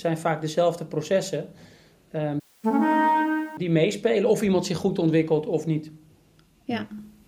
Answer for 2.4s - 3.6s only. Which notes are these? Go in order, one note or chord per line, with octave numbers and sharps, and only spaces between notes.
A3
C#4
D#4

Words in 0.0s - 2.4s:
zijn vaak dezelfde processen um,